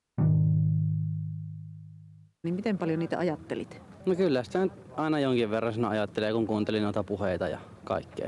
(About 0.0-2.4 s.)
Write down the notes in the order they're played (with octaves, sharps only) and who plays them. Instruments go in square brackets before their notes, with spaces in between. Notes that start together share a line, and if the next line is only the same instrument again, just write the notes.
[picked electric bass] G#2 B2 D#3 G3